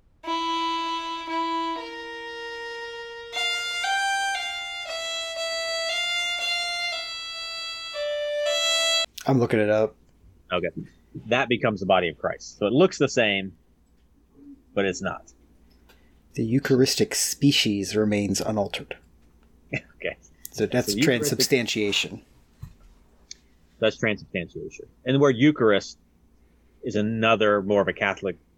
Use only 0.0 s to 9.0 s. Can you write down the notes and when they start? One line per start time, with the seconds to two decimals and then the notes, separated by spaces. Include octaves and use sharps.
0.25 E4
1.28 E4
1.80 A#4
3.33 F5
3.84 G5
4.35 F5
4.87 E5
5.37 E5
5.89 F5
6.40 F5
6.92 E5
7.94 D5
8.46 E5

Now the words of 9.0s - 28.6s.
I'm looking it up. Okay. That becomes the body of Christ. So it looks the same, but it's not. The Eucharistic species remains unaltered. okay. So that's so transubstantiation. That's transubstantiation. And the word Eucharist is another, more of a Catholic